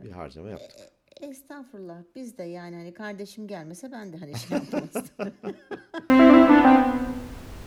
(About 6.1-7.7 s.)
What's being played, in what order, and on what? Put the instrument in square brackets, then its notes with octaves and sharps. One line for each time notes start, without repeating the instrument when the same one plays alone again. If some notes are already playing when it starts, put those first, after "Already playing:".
Already playing: [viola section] C4
[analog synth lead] E4
D4
E4
[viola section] B3 [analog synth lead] D4
[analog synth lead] C4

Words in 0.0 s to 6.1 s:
bir harcama yaptık. Estağfurullah. Biz de yani hani kardeşim gelmese ben de hani şey yapmazdım.